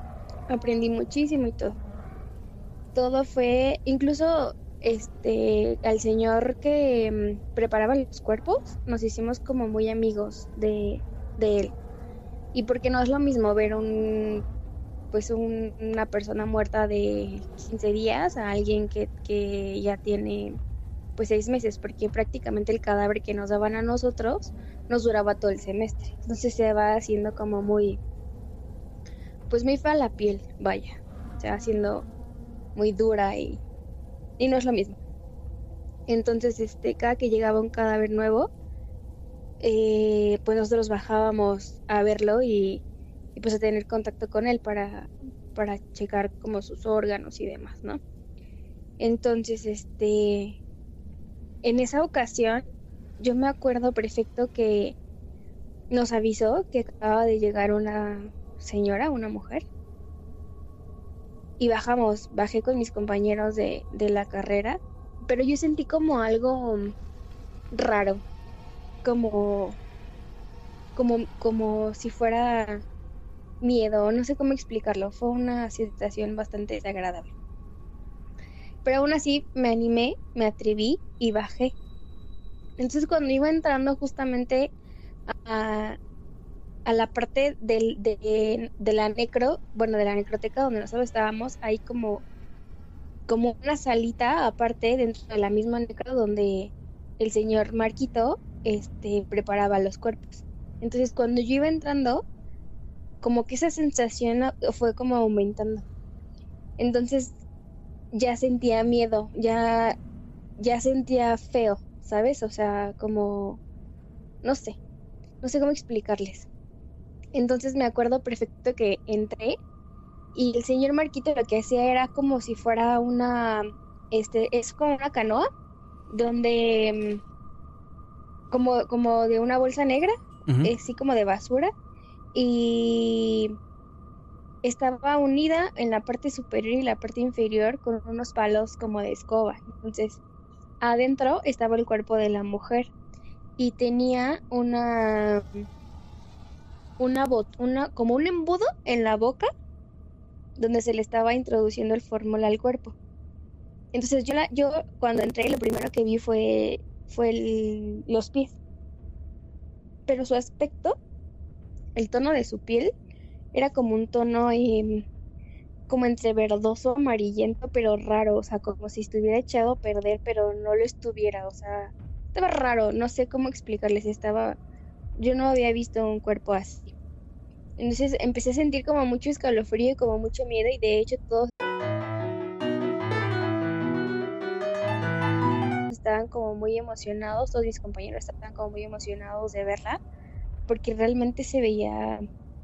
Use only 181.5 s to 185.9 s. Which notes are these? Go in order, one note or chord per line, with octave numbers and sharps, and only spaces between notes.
F#3 B4
A2 D#5
A2 E4
F#3
F#3
B2 D#4
F#3 E4
A2
A4
A2 G4
F#4
A2 E4
E3
B2 E4
F#4
G3
F#4
G3 E4
G3 F#4
G3 D#5
D#5
A2
A5
E3
A2 A5
B2 B5
A5
B2 G5
F#5